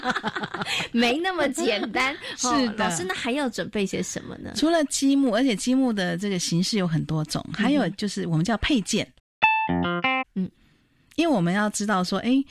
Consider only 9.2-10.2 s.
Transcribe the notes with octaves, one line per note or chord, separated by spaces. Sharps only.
A5
F2
F3
C4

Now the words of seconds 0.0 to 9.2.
没那么简单。是的，老师，那还要准备些什么呢？除了积木，而且积木的这个形式有很多种，还有就是我们叫配件。